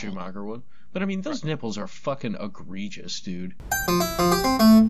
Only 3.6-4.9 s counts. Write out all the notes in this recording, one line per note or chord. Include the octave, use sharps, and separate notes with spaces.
G5
F3
E4
F3
G4
C4
A3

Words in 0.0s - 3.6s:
Schumacher one. But I mean, those nipples are fucking egregious, dude.